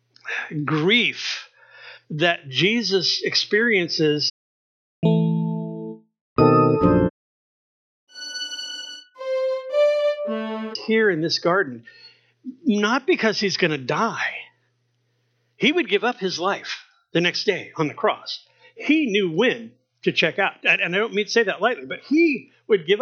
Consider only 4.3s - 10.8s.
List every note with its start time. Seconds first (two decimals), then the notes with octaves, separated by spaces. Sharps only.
5.03 E3 A3
6.38 B2 D#3 C4 A4 D#6
6.81 A#1 F#2 F3 D4 C5
8.16 F#6
9.17 C5
9.73 D5
10.27 A3